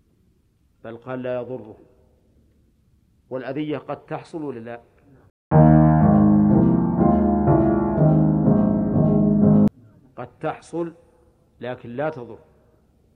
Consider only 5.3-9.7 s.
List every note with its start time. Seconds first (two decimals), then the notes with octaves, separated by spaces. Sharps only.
5.51 D#2 D#3 A#3 D#4
6.00 G#1 G#2 D#3
6.49 C2 C3 F3 A#3
6.98 D#2 D#3 G#3 F4
7.47 C2 A#2 G#3 F4
7.95 D#2 D#3 G#3 C4
8.44 A#1 G#2 G#3 C4
8.93 A#1 G#2 D#3 G#3
9.42 G#1 G#2 G#3 C4 D#4